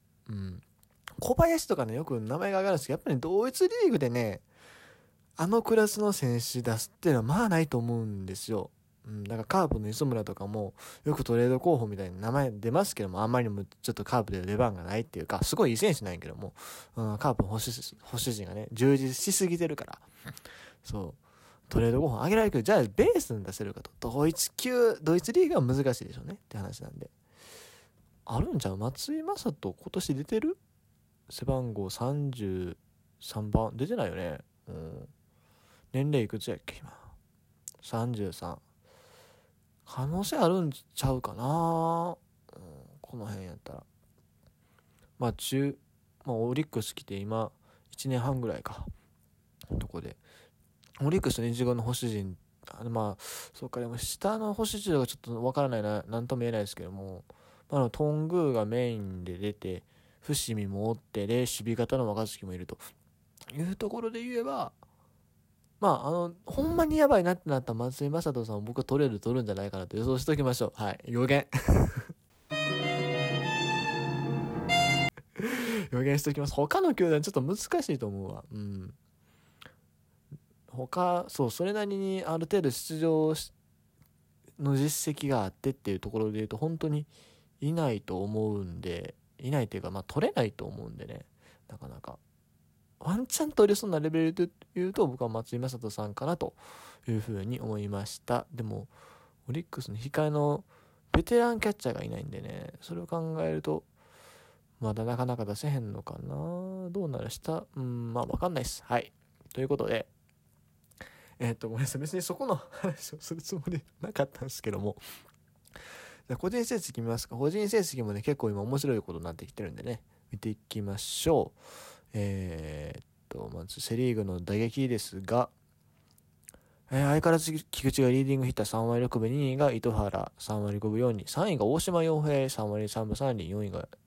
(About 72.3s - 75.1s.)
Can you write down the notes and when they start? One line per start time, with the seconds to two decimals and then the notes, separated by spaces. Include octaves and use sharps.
72.51 D3 D#5
72.67 F#3 B3
72.83 D3 F5
72.98 F#3 B3
73.14 C#3 D#5
73.30 F3 A#3
73.45 C#3 A5
73.60 F3
73.65 A#3
73.76 D2
73.92 C#3 F3 A#3
74.08 D2
74.23 C#3 F3 A#3
74.38 F#1
74.55 F2 C3 E3
74.70 F#1 F5
74.88 C3 E3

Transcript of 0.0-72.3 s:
うん。小林とかね、よく名前が上がるんですけど、やっぱり同一リーグでね、あのクラスの選手出すっていうのはまあないと思うんですよ。うん、だからカープの磯村とかも、よくトレード候補みたいな名前出ますけども、あんまりにもちょっとカープで出番がないっていうか、すごいいい選手なんやけども、うん、カープの保守、保守陣がね、充実しすぎてるから、そう、トレード候補上げられるけど、じゃあベースに出せるかと。ドイツ級、ドイツリーグは難しいでしょうねって話なんで。あるんちゃう？松井正人今年出てる？背番号33 番？出てないよね。うん。年齢いくつやっけ？今。33。可能性あるんちゃうかな、うん、この辺やったら。まあ中、まあオリックス来て今 1年半ぐらいか。とこで。オリックスと日号の星陣、あのまあ、そうか、でも下の星陣がちょっとわからないな、なんとも言えないですけども、まあの、トングーがメインで出て、伏見もおって、で、守備型の若月もいるというところで言えば、まあ、あの、ほんまにやばいなってなった松井正人さんを僕は取れる取るんじゃないかなと予想しときましょう。はい。予言。